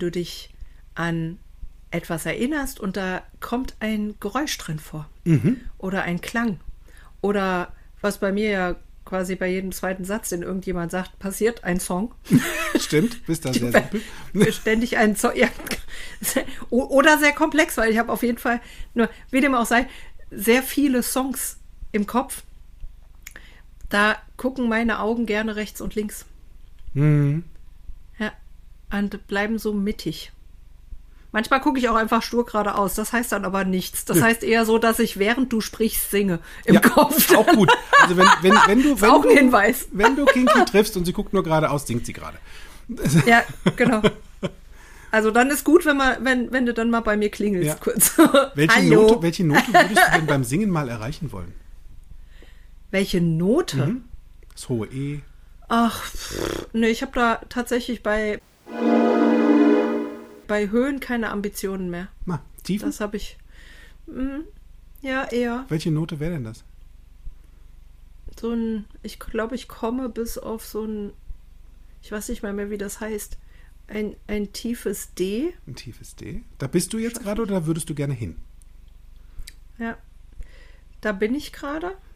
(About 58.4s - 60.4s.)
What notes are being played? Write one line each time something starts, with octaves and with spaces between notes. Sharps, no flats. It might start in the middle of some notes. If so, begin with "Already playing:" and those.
A#3 D4 D#4 F4 G#4 B4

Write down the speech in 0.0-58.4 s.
du dich an etwas erinnerst und da kommt ein Geräusch drin vor oder ein Klang oder was bei mir ja quasi bei jedem zweiten Satz, den irgendjemand sagt, passiert ein Song. stimmt, bist da sehr simpel. Ständig einen Song. Ja. Oder sehr komplex, weil ich habe auf jeden Fall, nur wie dem auch sei, sehr viele Songs im Kopf. Da gucken meine Augen gerne rechts und links. Mhm. Ja, und bleiben so mittig. Manchmal gucke ich auch einfach stur geradeaus. Das heißt dann aber nichts. Das heißt eher so, dass ich während du sprichst singe im ja, Kopf. Ist auch gut. Also wenn, wenn, wenn du, wenn auch ein du, Hinweis. wenn du Kinky triffst und sie guckt nur geradeaus, singt sie gerade. Ja, genau. Also dann ist gut, wenn man, wenn, wenn du dann mal bei mir klingelst Ja. kurz. Welche Hallo. Note, welche Note würdest du denn beim Singen mal erreichen wollen? Welche Note? Das hohe E. Ach, pff, nee, ich habe da tatsächlich bei,